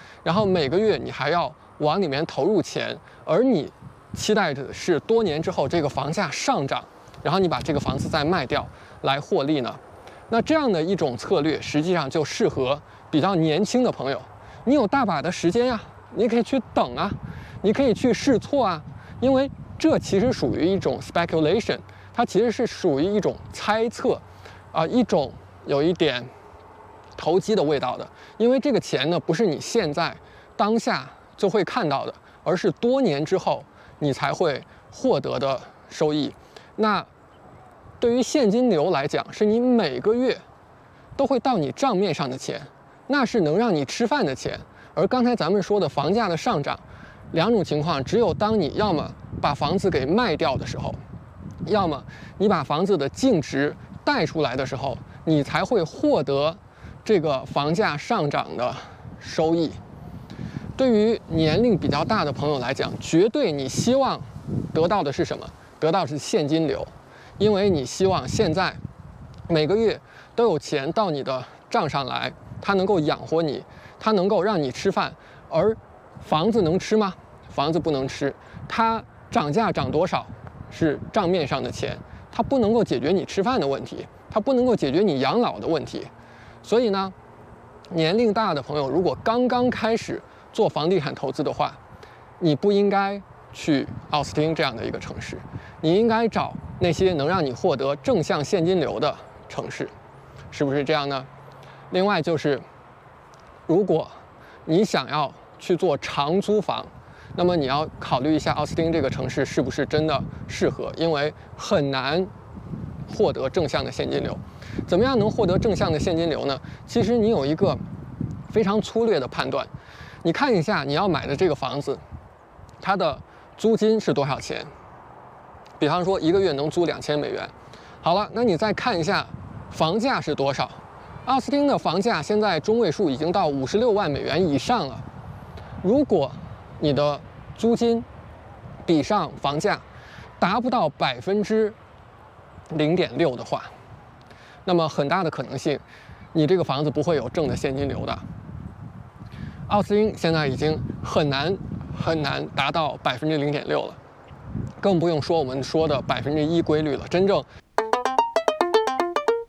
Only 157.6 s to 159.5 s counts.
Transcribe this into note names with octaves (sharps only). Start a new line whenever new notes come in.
A3
B3
C4
A#5
E5
D#5
F4
A4
C4
F4
D5
A#4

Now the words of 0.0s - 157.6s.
然后每个月你还要往里面投入钱，而你期待的是多年之后这个房价上涨，然后你把这个房子再卖掉来获利呢？那这样的一种策略，实际上就适合。比较年轻的朋友，你有大把的时间呀，你可以去等啊，你可以去试错啊，因为这其实属于一种 speculation，它其实是属于一种猜测，啊，一种有一点投机的味道的，因为这个钱呢不是你现在当下就会看到的，而是多年之后你才会获得的收益。那对于现金流来讲，是你每个月都会到你账面上的钱。那是能让你吃饭的钱，而刚才咱们说的房价的上涨，两种情况，只有当你要么把房子给卖掉的时候，要么你把房子的净值带出来的时候，你才会获得这个房价上涨的收益。对于年龄比较大的朋友来讲，绝对你希望得到的是什么？得到是现金流，因为你希望现在每个月都有钱到你的账上来。它能够养活你，它能够让你吃饭，而房子能吃吗？房子不能吃，它涨价涨多少是账面上的钱，它不能够解决你吃饭的问题，它不能够解决你养老的问题。所以呢，年龄大的朋友如果刚刚开始做房地产投资的话，你不应该去奥斯汀这样的一个城市，你应该找那些能让你获得正向现金流的城市，是不是这样呢？另外就是，如果你想要去做长租房，那么你要考虑一下奥斯汀这个城市是不是真的适合，因为很难获得正向的现金流。怎么样能获得正向的现金流呢？其实你有一个非常粗略的判断，你看一下你要买的这个房子，它的租金是多少钱？比方说一个月能租两千美元。好了，那你再看一下房价是多少？奥斯汀的房价现在中位数已经到五十六万美元以上了。如果你的租金比上房价达不到百分之零点六的话，那么很大的可能性，你这个房子不会有正的现金流的。奥斯汀现在已经很难很难达到百分之零点六了，更不用说我们说的百分之一规律了。真正